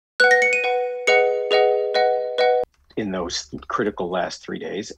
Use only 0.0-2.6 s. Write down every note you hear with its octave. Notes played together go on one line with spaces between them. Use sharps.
B4 F#5 F#6
A#6
C#7
D#7
B4 F#5
G#4 B4 D#5 F#5 C#7
G#4 B4 D#5 F#5
B4 D#5 F#5
B4 D#5 F#5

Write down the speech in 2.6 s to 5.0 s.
in those critical last three days.